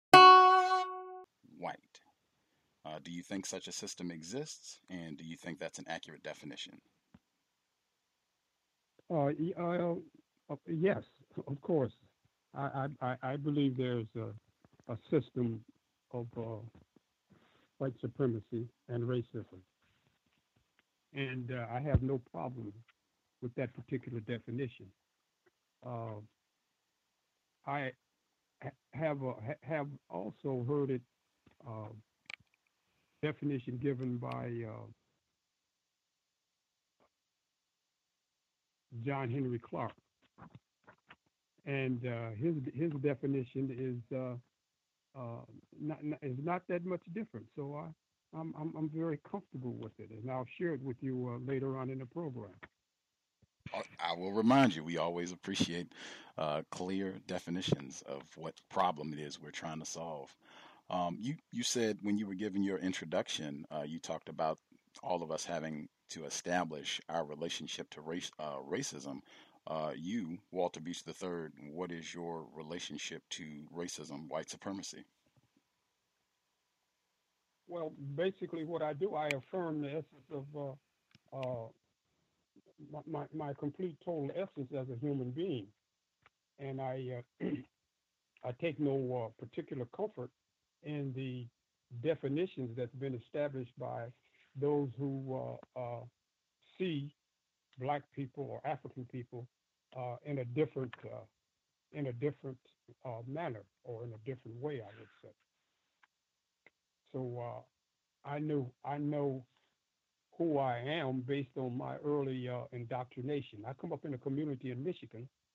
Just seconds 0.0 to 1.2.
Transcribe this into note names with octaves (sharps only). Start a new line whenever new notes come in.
F#4